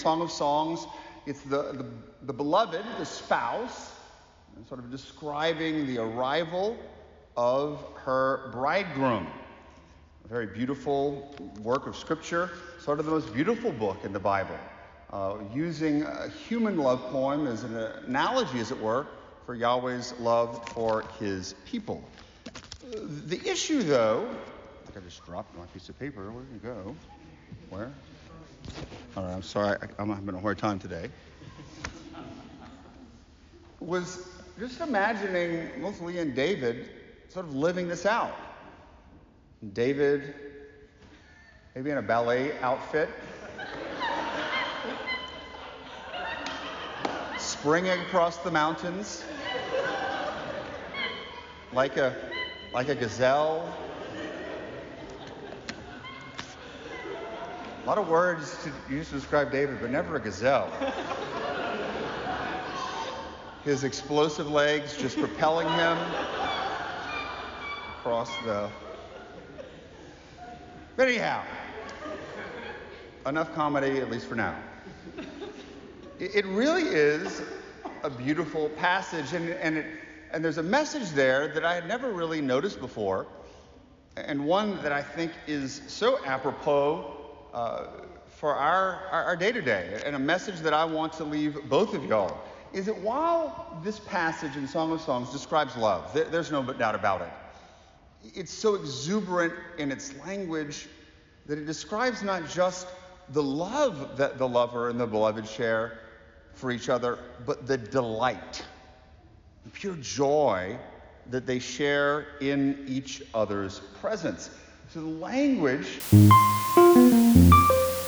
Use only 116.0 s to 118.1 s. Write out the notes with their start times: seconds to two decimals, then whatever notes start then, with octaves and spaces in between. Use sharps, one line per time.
116.13 G#2
116.31 C6
116.77 F4
116.96 B3
117.12 A#3
117.35 F2
117.52 D6
117.70 C5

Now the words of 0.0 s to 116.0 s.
Song of Songs. It's the, the, the beloved, the spouse, sort of describing the arrival of her bridegroom. A very beautiful work of Scripture, sort of the most beautiful book in the Bible, uh, using a human love poem as an analogy, as it were, for Yahweh's love for his people. The issue, though, I think I just dropped my piece of paper. Where did it go? Where? All right, I'm sorry. I, I'm having a hard time today. Was just imagining both mostly and David sort of living this out. David, maybe in a ballet outfit, springing across the mountains like a, like a gazelle. A lot of words to use to describe David, but never a gazelle. His explosive legs just propelling him across the. But anyhow, enough comedy, at least for now. It really is a beautiful passage, and, and, it, and there's a message there that I had never really noticed before, and one that I think is so apropos uh, for our day to day, and a message that I want to leave both of y'all. Is that while this passage in Song of Songs describes love, there's no doubt about it it's so exuberant in its language that it describes not just the love that the lover and the beloved share for each other, but the delight, the pure joy that they share in each other's presence. So the language